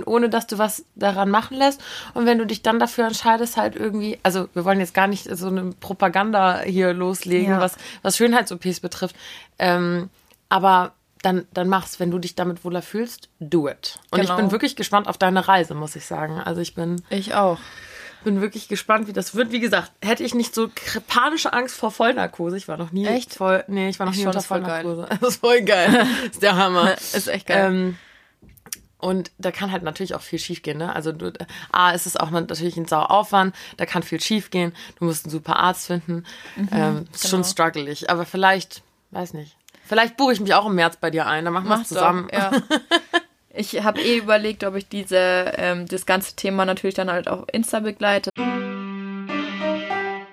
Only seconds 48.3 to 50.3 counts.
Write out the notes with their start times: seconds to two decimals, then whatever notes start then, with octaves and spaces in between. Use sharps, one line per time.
48.37 G3 B3
49.29 G3 D4
49.38 G#3
49.47 G3
49.60 D#4
49.75 G3
49.90 G4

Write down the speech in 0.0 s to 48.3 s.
ohne dass du was daran machen lässt. Und wenn du dich dann dafür entscheidest, halt irgendwie, also wir wollen jetzt gar nicht so eine Propaganda hier loslegen, Ja. was, was Schönheits-OPs betrifft. Ähm, aber dann, dann mach's, wenn du dich damit wohler fühlst, do it. Und ich Genau. bin wirklich gespannt auf deine Reise, muss ich sagen. Also ich bin Ich auch. Bin wirklich gespannt, wie das wird. Wie gesagt, hätte ich nicht so panische Angst vor Vollnarkose. Ich war noch nie Echt? voll. Nee, ich war noch Ich nie schon, unter ist voll. Vollnarkose. Das ist voll geil. Das ist der Hammer. Ist echt geil. Ähm, und da kann halt natürlich auch viel schiefgehen, ne? Also du, A, ist es auch natürlich ein Saueraufwand, da kann viel schiefgehen. Du musst einen super Arzt finden. ähm, ist schon genau. strugglig. Aber vielleicht, weiß nicht. Vielleicht buche ich mich auch im März bei dir ein, dann machen wir es zusammen. Doch, ja. Ich habe eh überlegt, ob ich diese ähm, das ganze Thema natürlich dann halt auf Insta begleite.